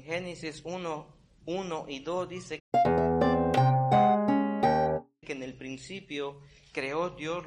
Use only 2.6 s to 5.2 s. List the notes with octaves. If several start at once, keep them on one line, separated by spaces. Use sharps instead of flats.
F5
E2
E5
C4 D5
C3 G5
G#3 F#5
C#4
D#2 G5